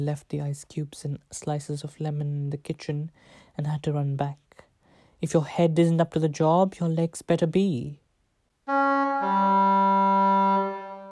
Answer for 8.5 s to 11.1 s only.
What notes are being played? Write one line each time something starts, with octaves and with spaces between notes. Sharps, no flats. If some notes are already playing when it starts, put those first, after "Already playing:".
C#4
G3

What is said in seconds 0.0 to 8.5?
left the ice cubes and slices of lemon in the kitchen and had to run back. If your head isn't up to the job, your legs better be.